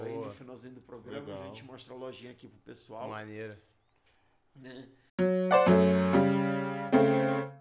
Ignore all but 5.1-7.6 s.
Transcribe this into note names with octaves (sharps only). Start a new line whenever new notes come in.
F#3
C5 D5 F#5
F#2 F#3 A3
C#3 G3
C#3 A3 C4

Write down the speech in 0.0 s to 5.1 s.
aí no finalzinho do programa, Legal. a gente mostra a lojinha aqui pro pessoal. Maneira. Né?